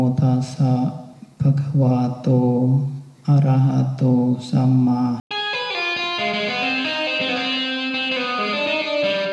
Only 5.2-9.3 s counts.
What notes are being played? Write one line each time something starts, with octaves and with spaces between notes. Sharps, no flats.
G#4
B4
G4
F4
F4
G#3
G#3
B3
C4
D#4
C4
C4
B3
C4
C4
C4
B3
G#3
D4
D#4
D4
G3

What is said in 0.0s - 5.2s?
ตัสสะภะคะวะโตอะระหะโตสัมมา